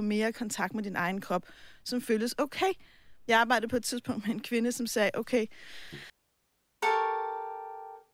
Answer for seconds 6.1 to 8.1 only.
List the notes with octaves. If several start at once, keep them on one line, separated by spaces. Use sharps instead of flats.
G4 A4 A#4 C#6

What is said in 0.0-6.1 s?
mere kontakt med din egen krop, som føles okay. Jeg arbejdede på et tidspunkt med en kvinde, som sagde, okay,